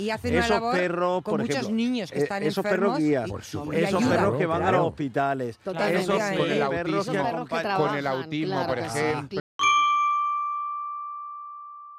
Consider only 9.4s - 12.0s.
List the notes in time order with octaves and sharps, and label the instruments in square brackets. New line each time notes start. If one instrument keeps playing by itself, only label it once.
[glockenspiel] C#6 D6 D7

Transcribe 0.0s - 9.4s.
Y hacen una esos labor perros, con por muchos ejemplo, niños que eh, están esos perros guías, y- esos perros que van a Claro. los hospitales, Totalmente. esos Con el que autismo. Perros que con el autismo, claro por que ejemplo.